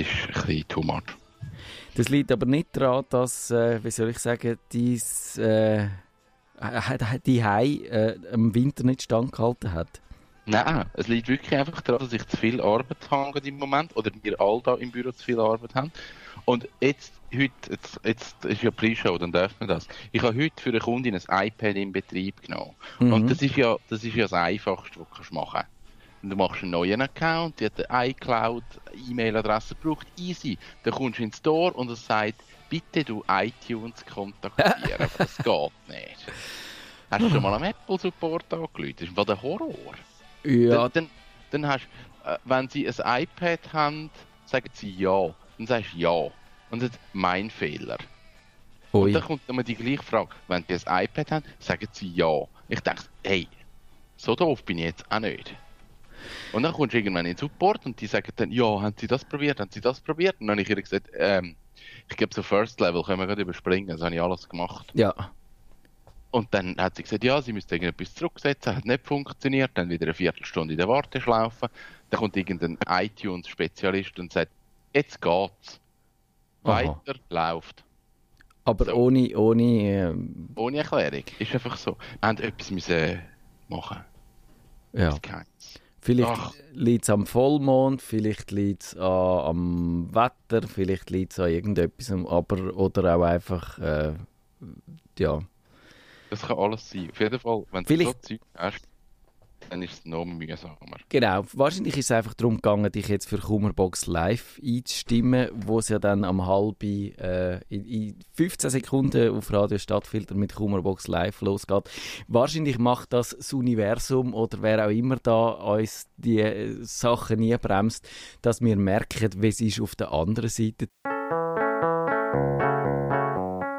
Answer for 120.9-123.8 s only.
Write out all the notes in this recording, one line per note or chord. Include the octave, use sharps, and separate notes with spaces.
C#4 A4
E3
A3 C#4
E3
A3 C#4
C#2
C#3 A3 F#4 C#5
C#2
C#3 A3 F#4 C#5
F#2
C#4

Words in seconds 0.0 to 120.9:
ist ein bisschen too much. Das liegt aber nicht daran, dass, äh, wie soll ich sagen, dies, äh, die Hai äh, im Winter nicht standgehalten hat. Nein, es liegt wirklich einfach daran, dass ich zu viel Arbeit habe im Moment oder wir alle da im Büro zu viel Arbeit haben. Und jetzt, heute, jetzt, jetzt ist ja Pre-Show, dann darf man das. Ich habe heute für eine Kundin ein iPad in Betrieb genommen. Mhm. Und das ist ja, das ist ja das Einfachste, was du machen kannst. Du machst einen neuen Account, die hat eine iCloud, E-Mail-Adresse gebraucht, easy. Dann kommst du ins Store und es sagt, bitte du iTunes kontaktieren, aber das geht nicht. Hast du schon mal am Apple Support angerufen? Das ist der Horror. Ja. Dann, dann, dann hast äh, wenn sie ein iPad haben, sagen sie ja. Dann sagst du ja. Und ist mein Fehler. Ui. Und dann kommt immer die gleiche Frage. Wenn sie ein iPad haben, sagen sie ja. Ich denke, hey, so doof bin ich jetzt auch nicht. Und dann kommst du irgendwann in den Support und die sagen dann, ja, haben sie das probiert, haben sie das probiert? Und dann habe ich ihr gesagt, ähm, ich glaube so First Level können wir gerade überspringen, das habe ich alles gemacht. Ja. Und dann hat sie gesagt, ja, sie müsste irgendetwas zurücksetzen, hat nicht funktioniert, dann wieder eine Viertelstunde in der Warteschlaufe. Dann kommt irgendein iTunes-Spezialist und sagt, jetzt geht's. Weiter, Aha. läuft. Aber so. ohne, ohne, ähm... ohne Erklärung. Ist einfach so. Wir haben etwas müssen machen. Ja. Vielleicht liegt es am Vollmond, vielleicht liegt es am Wetter, vielleicht liegt es an irgendetwas, aber, oder auch einfach, äh, ja. Das kann alles sein. Auf jeden Fall, wenn du so Zeug hast, dann ist es noch mühsamer. Genau, wahrscheinlich ist es einfach darum gegangen, dich jetzt für Kummerbox live einzustimmen, wo es ja dann am halben, äh, in, in 15 Sekunden auf Radio Stadtfilter mit Kummerbox live losgeht. Wahrscheinlich macht das das Universum oder wer auch immer da uns die äh, Sachen nie bremst, dass wir merken, wie es ist, auf der anderen Seite